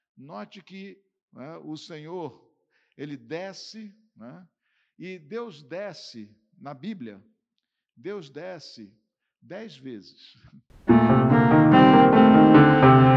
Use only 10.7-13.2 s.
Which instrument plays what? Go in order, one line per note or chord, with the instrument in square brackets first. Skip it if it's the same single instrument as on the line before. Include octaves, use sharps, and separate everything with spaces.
[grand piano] A#2 [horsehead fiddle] A3
[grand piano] C3
[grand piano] D3 [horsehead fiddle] A#3
[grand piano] D#3
[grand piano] G3 [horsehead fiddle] C4
[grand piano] A#3
[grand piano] A3 [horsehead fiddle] C4
[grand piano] D#3
D3
C3